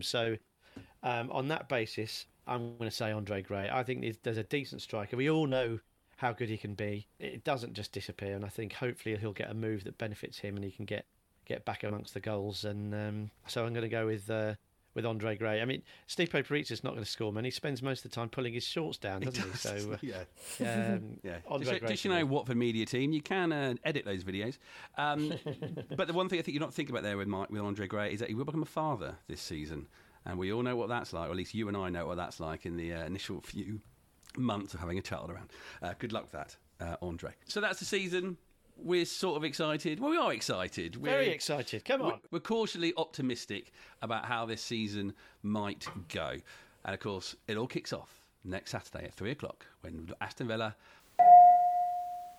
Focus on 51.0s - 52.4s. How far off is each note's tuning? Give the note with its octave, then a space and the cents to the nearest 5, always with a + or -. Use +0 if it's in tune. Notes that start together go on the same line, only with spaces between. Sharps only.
F5 +30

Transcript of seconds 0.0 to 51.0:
So um, on that basis, I'm going to say Andre Gray. I think there's- there's a decent striker. We all know how good he can be. It doesn't just disappear, and I think hopefully he'll get a move that benefits him, and he can get get back amongst the goals. And um, so I'm going to go with. Uh, with Andre Gray, I mean, Steve Paparizza's not going to score, man. He spends most of the time pulling his shorts down, doesn't he? So, uh, yeah. um, Yeah. Andre Just, Gray just you for know, Watford media team, you can uh, edit those videos. Um, but the one thing I think you're not thinking about there with Mike, with Andre Gray is that he will become a father this season, and we all know what that's like, or at least you and I know what that's like in the uh, initial few months of having a child around. Uh, good luck with that, uh, Andre. So that's the season. We're sort of excited. Well, we are excited. We're, Very excited. Come on. We're cautiously optimistic about how this season might go. And of course, it all kicks off next Saturday at three o'clock when Aston Villa